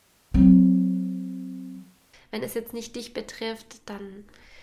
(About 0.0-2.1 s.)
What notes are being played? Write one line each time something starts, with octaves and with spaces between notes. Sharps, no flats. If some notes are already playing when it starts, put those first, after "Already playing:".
F#3 C4